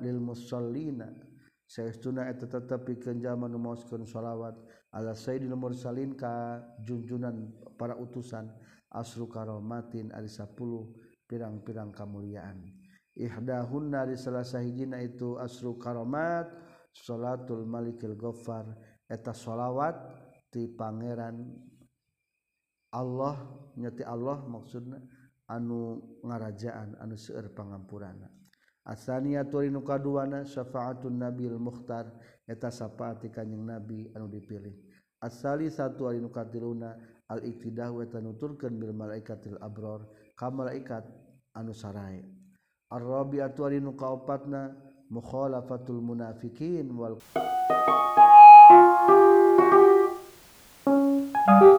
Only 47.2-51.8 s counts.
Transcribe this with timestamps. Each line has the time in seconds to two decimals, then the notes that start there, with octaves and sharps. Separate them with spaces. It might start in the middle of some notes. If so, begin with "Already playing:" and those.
47.36 F#5
47.70 D#5
47.88 C#6
48.17 G#5
48.70 F4
49.08 G4
49.58 F#4
49.72 G4
50.87 C#4
51.35 G#5
51.48 G3 F5 G#5 D#6
51.60 G4